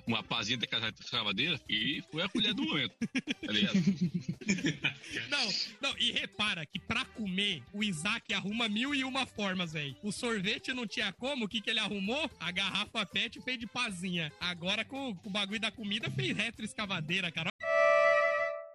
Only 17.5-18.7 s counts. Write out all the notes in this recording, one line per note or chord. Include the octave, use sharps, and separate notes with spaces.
D5 E5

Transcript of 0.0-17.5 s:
uma pazinha daquela escavadeira e foi a colher do momento. Tá ligado? Não, não, e repara que pra comer, o Isaac arruma mil e uma formas, velho. O sorvete não tinha como, o que, que ele arrumou? A garrafa pet fez de pazinha. Agora com, com o bagulho da comida fez retroescavadeira, cara.